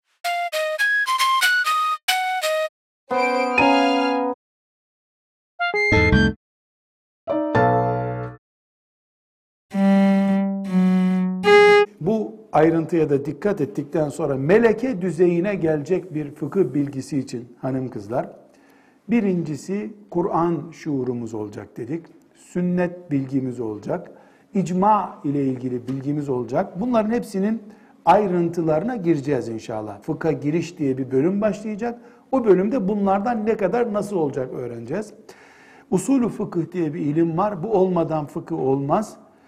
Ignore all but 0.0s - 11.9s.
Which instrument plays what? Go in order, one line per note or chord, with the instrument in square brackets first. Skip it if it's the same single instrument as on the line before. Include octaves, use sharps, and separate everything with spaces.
[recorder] F5
D#5
G#6
C6
C6
F#6
D#6
F#5
D#5
[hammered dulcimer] B3 [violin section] C#4 C5 D7
[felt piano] C#4 A#5 D#7 [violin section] F5 G#5 F6
[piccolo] F5
[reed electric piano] G#4 [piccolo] C7
[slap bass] E2 G#2 [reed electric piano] D#4 A4
[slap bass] C2 F2 A3 [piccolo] G6
[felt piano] D#4 D5 E5
B1 A4 B4 F5 A5 A6
[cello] G3
F#3
G#4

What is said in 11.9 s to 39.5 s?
bu ayrıntıya da dikkat ettikten sonra meleke düzeyine gelecek bir fıkıh bilgisi için hanım kızlar. Birincisi Kur'an şuurumuz olacak dedik. Sünnet bilgimiz olacak. İcma ile ilgili bilgimiz olacak. Bunların hepsinin ayrıntılarına gireceğiz inşallah. Fıkha giriş diye bir bölüm başlayacak. O bölümde bunlardan ne kadar nasıl olacak öğreneceğiz. Usulü fıkıh diye bir ilim var. Bu olmadan fıkıh olmaz.